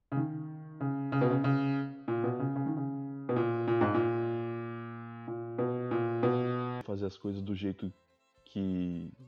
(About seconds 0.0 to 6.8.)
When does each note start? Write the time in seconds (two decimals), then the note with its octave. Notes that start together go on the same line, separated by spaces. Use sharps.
0.12 C#3
0.16 D#3
0.80 C#3
1.12 C#3
1.21 B2
1.31 C#3
1.44 C#3
2.08 A#2
2.24 B2
2.39 C#3
2.56 C#3
2.66 D#3
2.77 C#3
3.29 B2
3.36 A#2
3.67 A#2
3.81 G#2
3.94 A#2
5.28 A#2
5.58 B2
5.91 A#2
6.23 B2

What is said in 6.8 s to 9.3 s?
fazer as coisas do jeito que